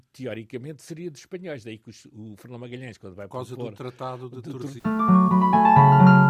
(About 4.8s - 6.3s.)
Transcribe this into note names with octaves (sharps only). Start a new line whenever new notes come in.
A3 F6
D6
F#3
C#6
F#3 B5
B5
A3 G#5
A5
C#3 B5
F6
F#3
F6